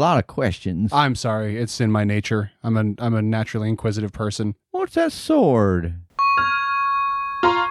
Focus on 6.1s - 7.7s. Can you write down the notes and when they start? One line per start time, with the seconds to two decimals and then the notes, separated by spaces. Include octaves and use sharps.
6.19 C#6
6.37 F6 G#6
7.43 F4 A#5 C6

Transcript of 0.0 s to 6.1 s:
lot of questions. I'm sorry. It's in my nature. I'm a I'm a naturally inquisitive person. What's that sword?